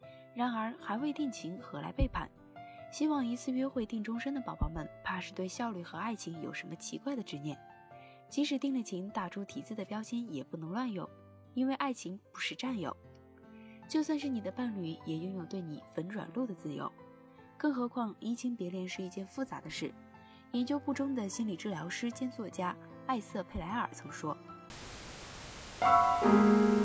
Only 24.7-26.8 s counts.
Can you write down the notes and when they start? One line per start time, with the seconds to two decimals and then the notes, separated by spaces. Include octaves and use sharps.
25.82 F5 F#5 B5 C#6 E6
26.22 G#3 A#3 G4 G#4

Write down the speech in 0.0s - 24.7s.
然而还未定情，何来背叛？希望一次约会定终身的宝宝们，怕是对效率和爱情有什么奇怪的执念。即使定了情，大猪蹄子的标签也不能乱用，因为爱情不是占有。就算是你的伴侣，也拥有对你粉软路的自由。更何况移情别恋是一件复杂的事。研究部中的心理治疗师兼作家艾瑟·佩莱尔曾说